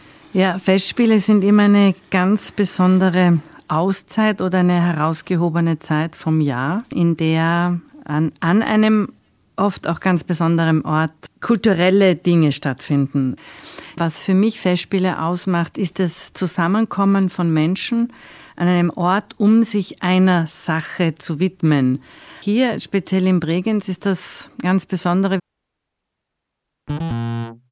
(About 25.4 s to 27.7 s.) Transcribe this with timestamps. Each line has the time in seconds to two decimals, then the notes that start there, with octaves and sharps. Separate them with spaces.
26.89 D3
27.00 E3
27.10 A#2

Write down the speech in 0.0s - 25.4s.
Ja, Festspiele sind immer eine ganz besondere Auszeit oder eine herausgehobene Zeit vom Jahr, in der an, an einem oft auch ganz besonderen Ort kulturelle Dinge stattfinden. Was für mich Festspiele ausmacht, ist das Zusammenkommen von Menschen, an einem Ort, um sich einer Sache zu widmen. Hier, speziell in Bregenz, ist das ganz Besondere.